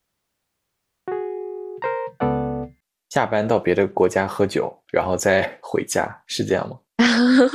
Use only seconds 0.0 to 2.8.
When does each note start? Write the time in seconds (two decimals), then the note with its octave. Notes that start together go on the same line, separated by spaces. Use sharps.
1.08 F#4 G#4
1.82 A#4 C5 A#5
2.20 C#2 B3 A4 D5 F#5